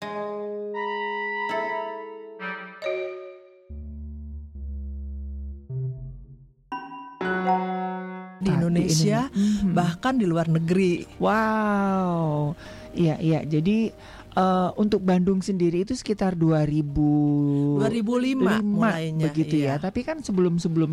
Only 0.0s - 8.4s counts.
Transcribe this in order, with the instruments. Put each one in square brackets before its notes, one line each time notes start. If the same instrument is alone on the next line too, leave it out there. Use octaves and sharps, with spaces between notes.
[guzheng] G#3
[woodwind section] A#5 B5
[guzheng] E4 A4
[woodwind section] F#3 G3
[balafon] F#4 C#5 D#5
[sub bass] D2
C#2
C3
F#1
[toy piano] C#4 B5
[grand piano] F#3 F#6
[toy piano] C5 F#5 A#5